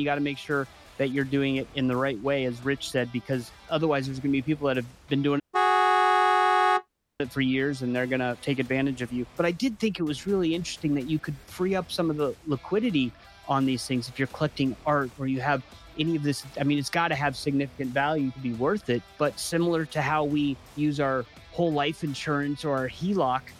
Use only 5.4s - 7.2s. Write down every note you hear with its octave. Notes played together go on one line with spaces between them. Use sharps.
F#4 G#4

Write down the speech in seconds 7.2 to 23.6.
it for years and they're going to take advantage of you. But I did think it was really interesting that you could free up some of the liquidity on these things if you're collecting art or you have any of this. I mean, it's got to have significant value to be worth it. But similar to how we use our whole life insurance or our HELOC